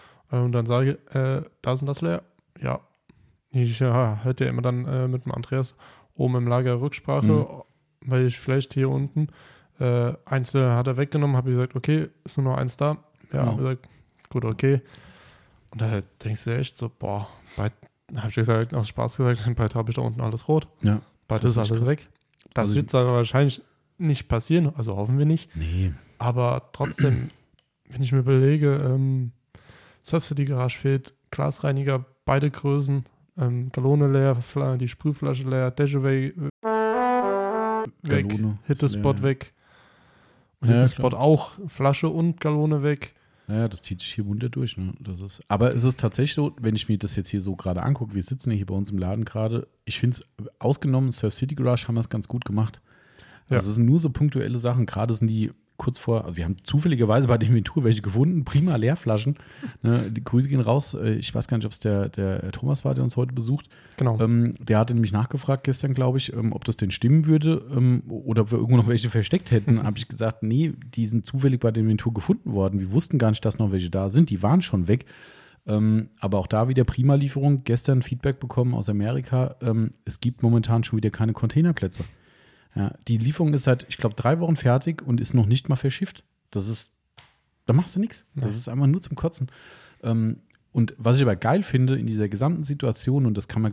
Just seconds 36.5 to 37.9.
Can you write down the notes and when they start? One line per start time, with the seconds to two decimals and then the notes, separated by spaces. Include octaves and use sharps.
36.65 A3
36.94 B3
37.22 G3
37.51 A3